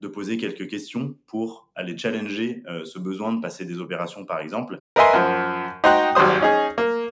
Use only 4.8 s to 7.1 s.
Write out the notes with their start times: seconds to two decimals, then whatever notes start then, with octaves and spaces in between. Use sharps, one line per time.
4.96 A#4 B4 D#5 E5 G#5 C6
5.13 F#2 F3
5.84 D#4 F#4 C5 G5 A#5 F#6
6.15 G#1 F#3 G3 C5 D#6
6.41 C#4 D#4 G#4
6.78 A#3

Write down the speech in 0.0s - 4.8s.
de poser quelques questions pour aller challenger ce besoin de passer des opérations, par exemple.